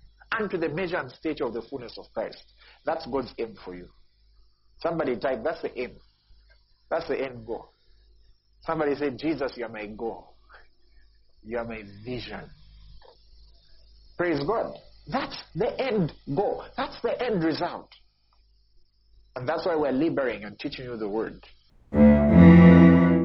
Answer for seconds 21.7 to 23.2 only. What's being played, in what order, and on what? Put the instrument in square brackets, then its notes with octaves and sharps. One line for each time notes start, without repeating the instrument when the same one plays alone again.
[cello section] D2
F2 E3